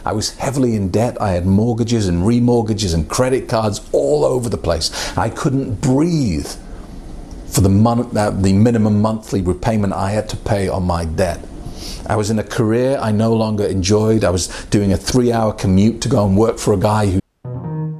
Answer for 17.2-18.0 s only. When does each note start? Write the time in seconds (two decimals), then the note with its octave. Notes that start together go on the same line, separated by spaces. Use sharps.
17.45 B2
17.54 F2
17.64 D#3